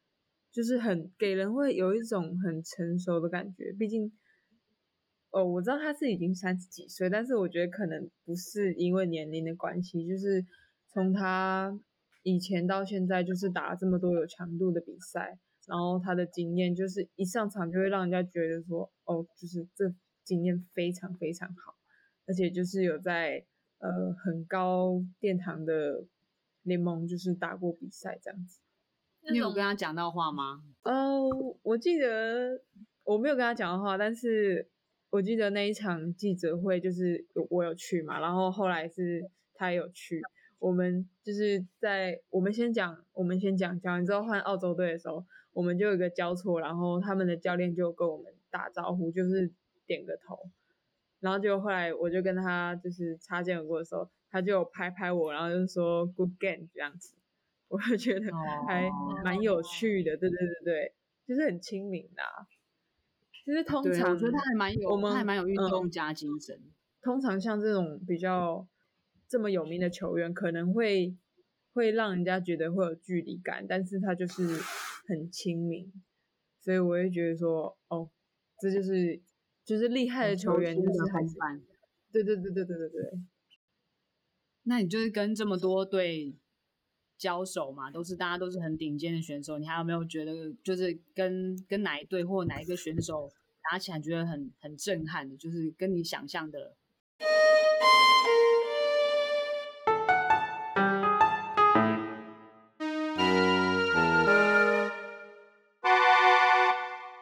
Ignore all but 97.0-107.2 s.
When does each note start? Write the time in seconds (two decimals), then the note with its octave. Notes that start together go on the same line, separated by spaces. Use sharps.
97.23 D#5
97.82 C6
98.28 A#4
98.67 D5
99.87 A4
100.09 F#5
100.30 A5
100.76 G3
101.03 G#4
101.21 A5
101.57 G#4
101.75 A2
102.80 D#4
103.18 F#2 A#4 B5 F6
103.94 E2 A5
104.26 G#3 D5
105.85 F#4 B4 F#5 A5 C6 D6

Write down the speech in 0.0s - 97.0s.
就是很给人会有一种很成熟的感觉。毕竟，哦，我知道他是已经三十几岁，但是我觉得可能不是因为年龄的关系，就是从他以前到现在，就是打了这么多有强度的比赛，然后他的经验就是一上场就会让人家觉得说，哦，就是这经验非常非常好，而且就是有在。呃，很高殿堂的联盟就是打过比赛这样子。你有跟他讲到话吗？呃，我记得我没有跟他讲到话，但是我记得那一场记者会就是我有去嘛，然后后来是他有去。我们就是在我们先讲，我们先讲讲完之后换澳洲队的时候，我们就有个交错，然后他们的教练就跟我们打招呼，就是点个头。然后就后来我就跟他就是擦肩而过的时候，他就拍拍我，然后就说 “good game” 这样子，我就觉得还蛮有趣的。对对对对，就是很亲民的。其实通常我觉得他还蛮有，我们还蛮有运动家精神。通常像这种比较这么有名的球员，可能会会让人家觉得会有距离感，但是他就是很亲民，所以我会觉得说，哦，这就是。就是厉害的球员，就是还是对对对对对对对。那你就是跟这么多队交手嘛，都是大家都是很顶尖的选手，你还有没有觉得就是跟跟哪一队或哪一个选手打起来觉得很很震撼的，就是跟你想象的，